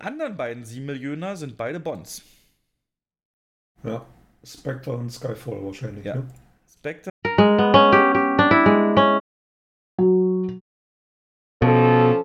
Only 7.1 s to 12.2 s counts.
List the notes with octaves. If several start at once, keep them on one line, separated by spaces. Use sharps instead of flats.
A#4
G#3
B3
C#4
G4
G4
D4
E4
G#3
C#4
F#3
B2 F3 C#4 A4